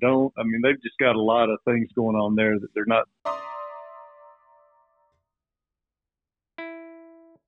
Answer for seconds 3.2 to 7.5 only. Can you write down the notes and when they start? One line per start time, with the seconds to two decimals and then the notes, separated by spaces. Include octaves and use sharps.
3.25 D5 E5 A#5 C6 D6 D#6
6.58 E4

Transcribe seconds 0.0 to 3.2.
don't. I mean, they've just got a lot of things going on there that they're not